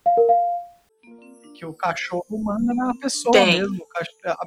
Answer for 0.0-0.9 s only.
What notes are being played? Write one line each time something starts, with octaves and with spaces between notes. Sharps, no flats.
F5
A#4
F5